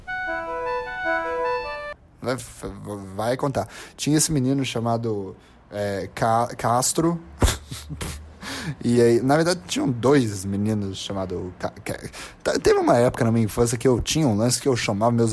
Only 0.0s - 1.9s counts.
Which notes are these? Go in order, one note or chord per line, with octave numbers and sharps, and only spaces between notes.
F#5
E4
B4
A5
F#5
E4
B4
A5
D5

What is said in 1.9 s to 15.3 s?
Vai, vai contar. Tinha esse menino chamado é, Ca Castro. e aí, na verdade, tinham dois meninos chamados. Teve uma época na minha infância que eu tinha um lance que eu chamava meus